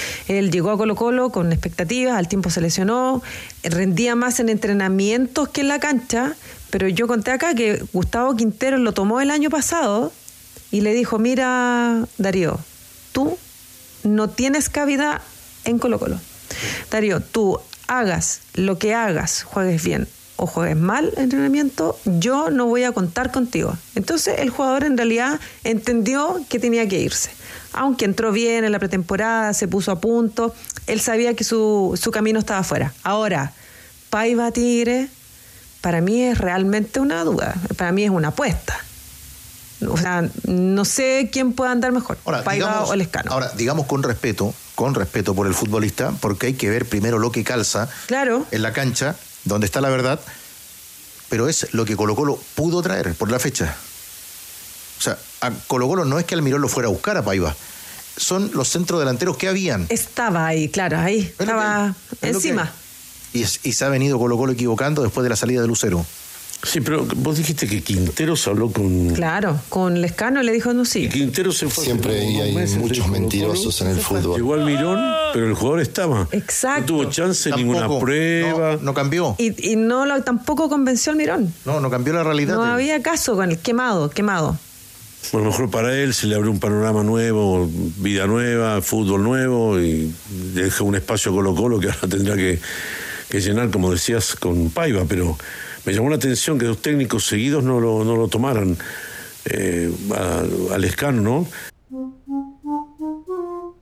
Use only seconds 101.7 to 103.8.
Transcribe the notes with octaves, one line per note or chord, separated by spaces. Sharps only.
C4
C#4
D4
D#4
F#4
F4